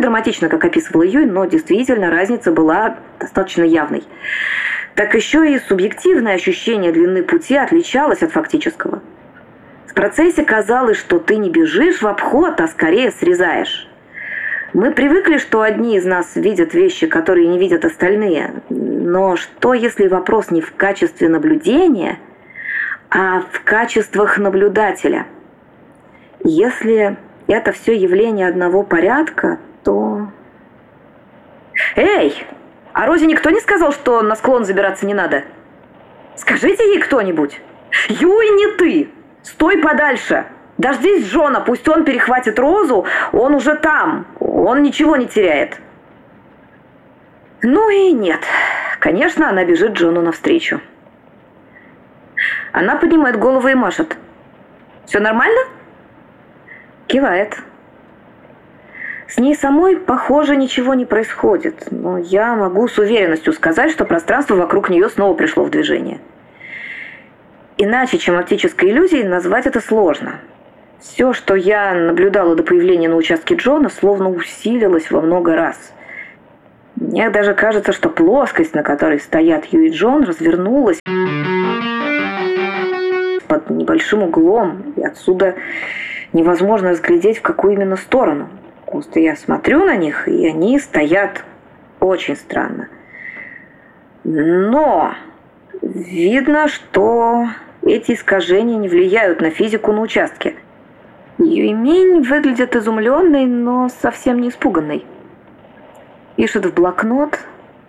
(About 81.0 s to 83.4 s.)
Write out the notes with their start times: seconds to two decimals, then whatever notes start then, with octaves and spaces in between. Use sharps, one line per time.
81.07 F#3
81.26 D3
81.44 F#3
81.63 A#3
81.81 A#3
82.00 D4
82.19 G3
82.37 F#4
82.56 G3
82.74 F#4
82.93 F#4
83.12 F#4